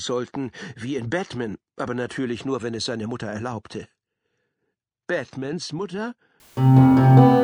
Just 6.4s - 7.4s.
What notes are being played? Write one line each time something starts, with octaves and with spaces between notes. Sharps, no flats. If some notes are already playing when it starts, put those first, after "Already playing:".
C3
F2
C3
B3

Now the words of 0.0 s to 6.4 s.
sollten, wie in Batman, aber natürlich nur, wenn es seine Mutter erlaubte. Batmans Mutter